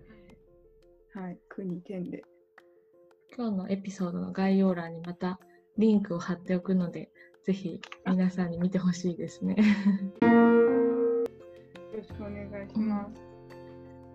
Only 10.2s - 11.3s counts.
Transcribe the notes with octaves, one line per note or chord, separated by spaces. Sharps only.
A#3 A#4
A#4
C4 A#4
A#4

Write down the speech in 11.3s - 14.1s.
よろしくお願いしま